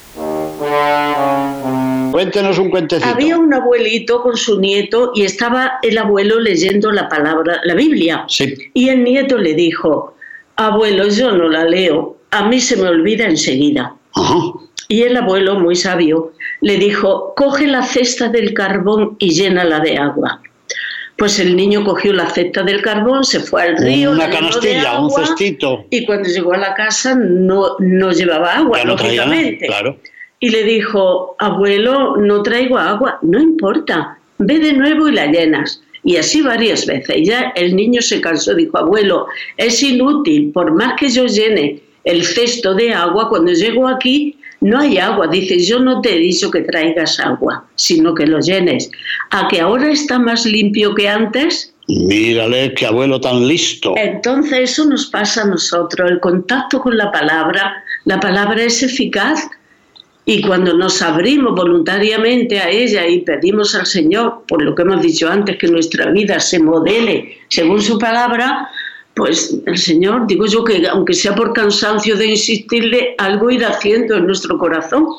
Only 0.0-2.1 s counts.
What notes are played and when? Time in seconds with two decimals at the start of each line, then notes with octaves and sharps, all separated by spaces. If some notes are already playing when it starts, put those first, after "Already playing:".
0.15 D#2
0.58 D3
1.15 C#3
1.61 C3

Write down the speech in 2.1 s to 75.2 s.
Cuéntenos un cuentecito. Había un abuelito con su nieto y estaba el abuelo leyendo la palabra, la Biblia. Sí. Y el nieto le dijo, abuelo, yo no la leo, a mí se me olvida enseguida. Y el abuelo, muy sabio, le dijo, coge la cesta del carbón y llénala de agua. Pues el niño cogió la cesta del carbón, se fue al río. Una canastilla, un cestito. Y cuando llegó a la casa no, no llevaba agua, lógicamente. claro. Y le dijo, abuelo, no traigo agua. No importa, ve de nuevo y la llenas. Y así varias veces. Y ya el niño se cansó, dijo, abuelo, es inútil, por más que yo llene el cesto de agua, cuando llego aquí no hay agua. Dice, yo no te he dicho que traigas agua, sino que lo llenes. ¿A que ahora está más limpio que antes? Mírale, qué abuelo tan listo. Entonces eso nos pasa a nosotros, el contacto con la palabra. La palabra es eficaz y cuando nos abrimos voluntariamente a ella y pedimos al Señor, por lo que hemos dicho antes, que nuestra vida se modele según su palabra, pues el Señor, digo yo que aunque sea por cansancio de insistirle, algo irá haciendo en nuestro corazón.